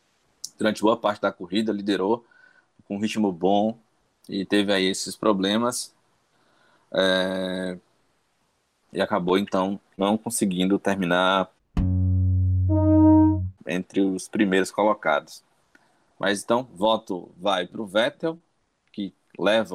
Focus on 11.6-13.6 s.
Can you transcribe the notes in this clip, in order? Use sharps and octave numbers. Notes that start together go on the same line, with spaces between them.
F#2
D#4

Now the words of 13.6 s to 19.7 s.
entre os primeiros colocados. Mas então, voto vai para o Vettel, que leva